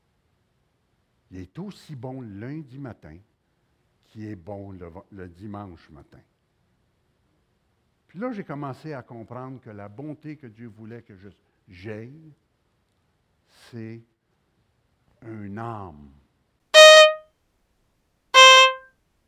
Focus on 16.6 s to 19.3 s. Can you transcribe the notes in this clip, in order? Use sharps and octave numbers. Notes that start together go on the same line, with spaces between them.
D#5
C5